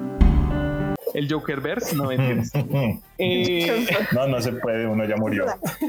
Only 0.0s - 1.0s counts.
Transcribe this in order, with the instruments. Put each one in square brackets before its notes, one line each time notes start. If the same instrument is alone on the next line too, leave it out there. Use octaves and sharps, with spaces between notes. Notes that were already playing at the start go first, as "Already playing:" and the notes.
Already playing: [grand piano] C3 G3 D4
[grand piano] D2 [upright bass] G#3
[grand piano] D4
G3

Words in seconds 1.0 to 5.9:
el Jokerverse, no me entiendes. Eh, No, no se puede, uno ya murió.